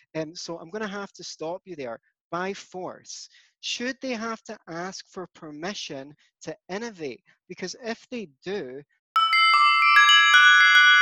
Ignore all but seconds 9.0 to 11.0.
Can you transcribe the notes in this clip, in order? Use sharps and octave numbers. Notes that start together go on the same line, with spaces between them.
E6
C7
D6
D7
G#6
F#7
F#6
C7
F#6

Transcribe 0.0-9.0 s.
Um, so I'm going to have to stop you there by force. Should they have to ask for permission to innovate? Because if they do,